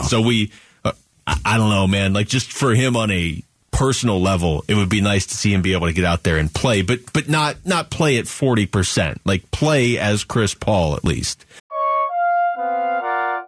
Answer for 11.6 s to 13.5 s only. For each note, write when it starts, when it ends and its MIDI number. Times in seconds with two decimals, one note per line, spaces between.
11.72 12.05 73
11.72 12.05 75
11.72 12.05 85
12.10 12.50 77
12.56 13.00 59
12.56 13.00 60
12.56 13.00 77
13.00 13.38 65
13.00 13.38 70
13.00 13.38 74
13.00 13.38 77
13.00 13.38 78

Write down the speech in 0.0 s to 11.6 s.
So we, uh, I, I don't know, man. Like, just for him on a personal level, it would be nice to see him be able to get out there and play, but but not not play at forty percent. Like play as Chris Paul at least.